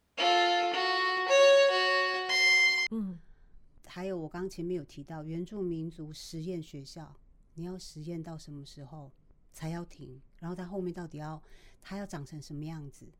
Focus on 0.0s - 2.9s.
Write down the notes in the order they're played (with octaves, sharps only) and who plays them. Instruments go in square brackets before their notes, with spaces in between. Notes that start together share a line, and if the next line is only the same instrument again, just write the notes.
[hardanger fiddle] F4 A4
F#4
C#5
F#4
C6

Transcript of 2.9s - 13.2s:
嗯还有我刚刚前面有提到原住民族实验学校，你要实验到什么时候才要停？然后它后面到底要它要长成什么样子？